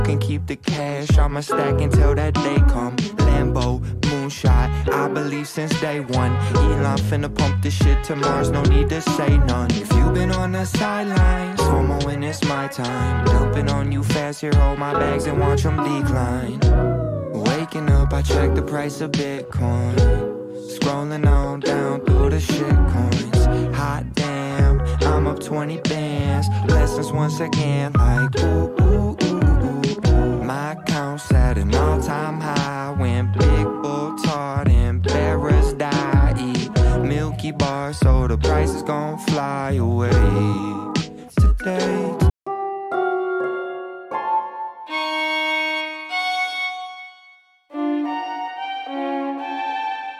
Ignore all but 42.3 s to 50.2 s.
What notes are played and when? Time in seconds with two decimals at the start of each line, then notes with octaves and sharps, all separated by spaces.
42.46 G4
42.92 F#4 F5
43.40 C#5 F5
44.11 C#5 G#5 A5 C6
44.88 D#4 C#6
46.10 F#5 C#6
47.72 D4 F4
48.06 F#5 A#5
48.58 G5
48.89 C#4 F4
49.39 G5 A5